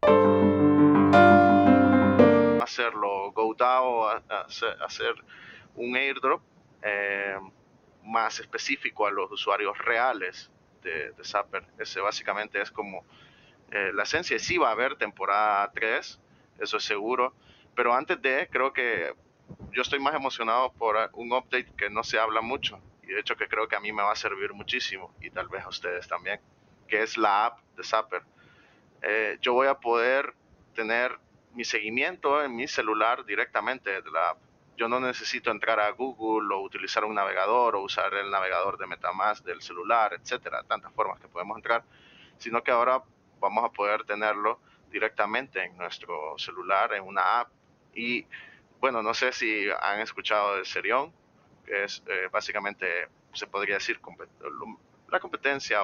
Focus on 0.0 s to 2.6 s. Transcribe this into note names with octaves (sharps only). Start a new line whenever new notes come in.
D5
G2 A4 C5
G2
G2
D3
D3
G2
G2 D4 F4
G2
G2
G2 C4
G2
C4
G2
D3 A#3 D4